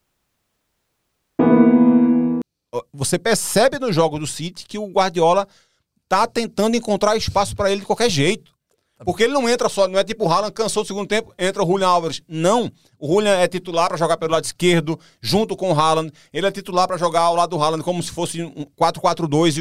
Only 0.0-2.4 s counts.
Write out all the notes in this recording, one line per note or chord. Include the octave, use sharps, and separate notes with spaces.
E3 A#3 B3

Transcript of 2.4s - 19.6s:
Você percebe no jogo do City que o Guardiola tá tentando encontrar espaço para ele de qualquer jeito. Tá Porque ele não entra só, não é tipo o Haaland cansou do segundo tempo, entra o Julian Álvares. Não. O Julian é titular para jogar pelo lado esquerdo, junto com o Haaland. Ele é titular para jogar ao lado do Haaland como se fosse um 4-4-2 e